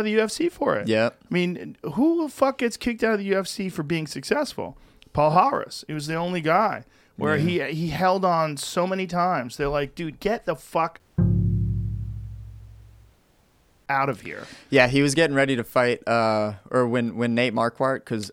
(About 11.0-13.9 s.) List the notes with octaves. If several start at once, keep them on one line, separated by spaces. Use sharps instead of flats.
A#1 G#2 C#3 F3